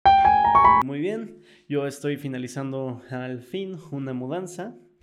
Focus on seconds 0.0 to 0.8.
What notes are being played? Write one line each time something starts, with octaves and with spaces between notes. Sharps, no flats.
G5
G#5
A#5
C#6
B5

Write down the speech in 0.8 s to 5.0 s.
muy bien. Yo estoy finalizando al fin una mudanza,